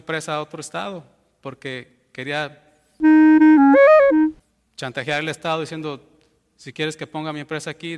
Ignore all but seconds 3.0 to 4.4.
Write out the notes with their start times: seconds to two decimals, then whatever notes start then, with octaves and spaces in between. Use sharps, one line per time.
3.03 D#4
3.40 D#4
3.57 C#4
3.76 C#5
3.87 D#5
4.00 C#5
4.11 D#4